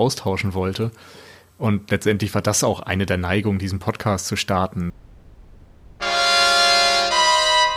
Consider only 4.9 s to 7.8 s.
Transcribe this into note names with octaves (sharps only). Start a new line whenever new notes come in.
G3 G#3 F4 C#5 F5
C5 D#5 B5